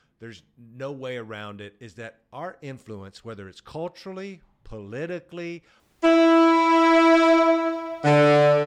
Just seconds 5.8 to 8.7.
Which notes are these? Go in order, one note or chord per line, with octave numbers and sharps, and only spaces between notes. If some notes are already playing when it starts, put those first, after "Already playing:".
E4
D3